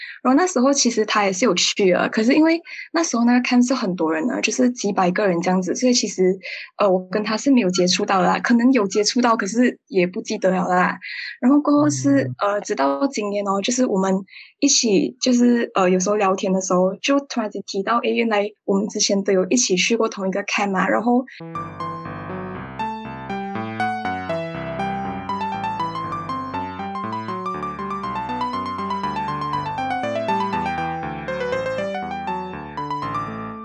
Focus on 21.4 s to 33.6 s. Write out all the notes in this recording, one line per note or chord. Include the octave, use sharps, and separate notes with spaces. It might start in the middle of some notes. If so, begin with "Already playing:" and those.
Already playing: E3
G1 D6
E3 C6
G1
F#3
C2
A3 A5
C2
G3 G5
A2
A3 F#5
F#2 F#5
E3 E5
C2
G3 G5
F#2
G3 B5
A5
A1 G5
A5
E3 B5
C6
G1
D6
C4 C6
F#2 A5
G3 G5
C6
A2
B5
F#3 C6
D6
D2
D6
G3 C6
D6
B1 C6
A5
B3 A5
B5
F#2 C6
C6
G3 C6
B5
D2 B5
A5
D3 C6
C6
G1 B5
A5
C4 G5
F#5
A2 D5
E5
G3 A5
B5
E2 A5
G5
E3 G5
D2
F#3 C5
B4
A1 C5
C5
G3 D5
F#5
E2
G5
F#3 A5
D2
D3 B5
B5
A1 C6
D6
A3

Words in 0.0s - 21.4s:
然后那时候其实他也是有去的，可是因为 那时候那个 camp 是很多人呢，就是几百个人这样子，所以其实 呃，我跟他是没有接触到啦，可能有接触到，可是也不记得了啦。然后过后是呃，直到今年哦，就是我们一起就是呃，有时候聊天的。时候就突然间提到，哎，原来我们之前都有一起去过同一个 camp 嘛，然后